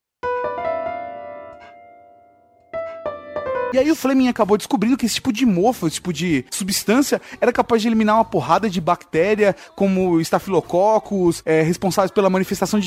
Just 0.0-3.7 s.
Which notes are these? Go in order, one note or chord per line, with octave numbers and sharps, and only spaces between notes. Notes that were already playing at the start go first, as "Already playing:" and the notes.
B4
D5
F5
E5
F5
E5
D5
D5
C5
B4